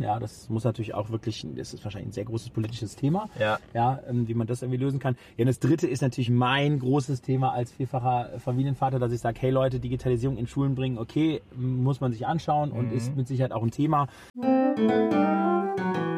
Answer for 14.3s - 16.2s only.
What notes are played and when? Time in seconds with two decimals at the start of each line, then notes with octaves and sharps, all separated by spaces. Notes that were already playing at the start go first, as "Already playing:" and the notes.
14.35 B3
14.42 A#3 C4
14.60 D4
14.77 A3 E4
14.89 B3
15.11 G3 D4
15.23 D#4
15.33 E4
15.45 F4
15.61 G4
15.77 F#3 F#4
15.94 E3